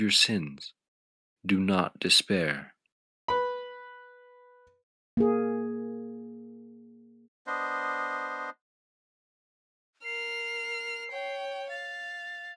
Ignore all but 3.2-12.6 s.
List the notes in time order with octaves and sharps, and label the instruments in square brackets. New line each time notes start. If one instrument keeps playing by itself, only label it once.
[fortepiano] B4 B5
[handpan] A#3 G#4
[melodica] B3 D4 C5 D#5
[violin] A#4 F6 [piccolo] C7
[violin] C#5 G5
[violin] F5 [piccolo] A6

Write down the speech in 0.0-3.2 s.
your sins. Do not despair.